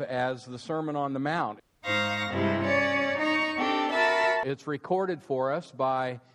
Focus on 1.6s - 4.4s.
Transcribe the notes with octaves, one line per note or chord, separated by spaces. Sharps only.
G#2 D#4 C5 F5 C#6 A#6
G2 C3 G3 G#3 E4
C#4 C#5 D5
D#4 A#5 C#6
C4 D4 G4 A4
F#4 A#4 E5 A5 B5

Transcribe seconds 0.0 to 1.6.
as the Sermon on the Mount.